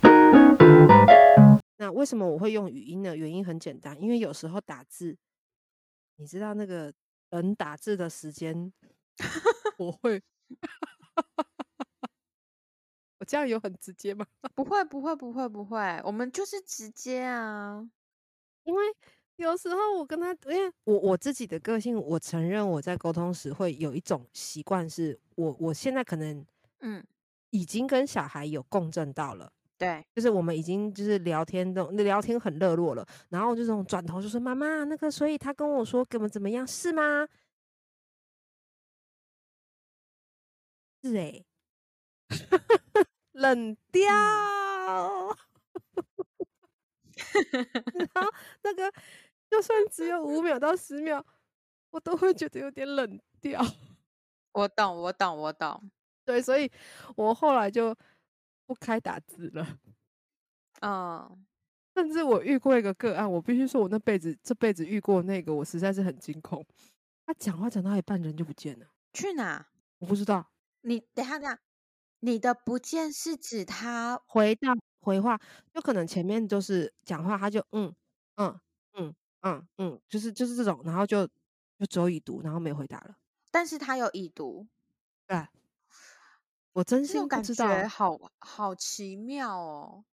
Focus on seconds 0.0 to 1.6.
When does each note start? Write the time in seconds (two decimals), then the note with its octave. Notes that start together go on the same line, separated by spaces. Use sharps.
0.04 D#4 F#4 G#4 A#4
0.32 B3 C#4 D#4 C#5
0.60 D3 D#3 F4 G4 A4 B4
0.89 G#2 G3 B4 A#5
1.08 G#4 C#5 D5 E5 F5
1.37 C#3 G#3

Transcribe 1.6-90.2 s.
那为什么我会用语音呢？原因很简单，因为有时候打字，你知道那个人打字的时间，我会。这样有很直接吗？不会，不会，不会，不会。我们就是直接啊，因为有时候我跟他，因为我我自己的个性，我承认我在沟通时会有一种习惯，是我我现在可能嗯已经跟小孩有共振到了，对，就是我们已经就是聊天的聊天很热络了，然后就这种转头就说妈妈那个，所以他跟我说怎么怎么样是吗？是哎。冷掉，然后那个就算只有五秒到十秒，我都会觉得有点冷掉。我懂，我懂，我懂。对，所以我后来就不开打字了。嗯，甚至我遇过一个个案，我必须说，我那辈子这辈子遇过那个，我实在是很惊恐。他讲话讲到一半，人就不见了，去哪？我不知道。你等下，等下。你的不见是指他回到回话，就可能前面就是讲话，他就嗯嗯嗯嗯嗯，就是就是这种，然后就就只有已读，然后没回答了。但是他有已读，对，我真心不知道，好好奇妙哦。